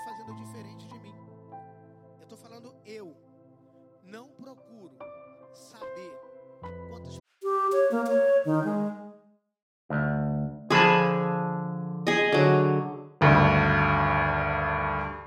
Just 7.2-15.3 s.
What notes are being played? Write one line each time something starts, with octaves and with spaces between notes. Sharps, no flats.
G4
C#5
A#3
C#5
D#3
G#3
D2
D3 F3 G#4 A5 B5
G#4 D#5
D3 F#3
G#1 D2 G2